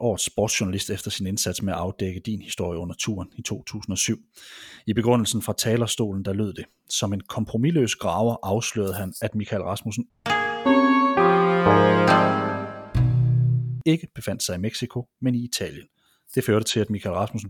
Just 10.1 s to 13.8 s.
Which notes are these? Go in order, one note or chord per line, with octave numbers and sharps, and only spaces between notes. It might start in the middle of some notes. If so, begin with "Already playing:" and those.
A#3 G#4
C4 C#4 C#5
F3 G4 B5 D#6 D#7
G#2 A#4 D5 G#6
G3 A3 C4 D#5 G#6
B2 D#3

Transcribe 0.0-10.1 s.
årets sportsjournalist efter sin indsats med at afdække din historie under turen i 2007. I begrundelsen fra talerstolen, der lød det, som en kompromilløs graver afslørede han, at Michael Rasmussen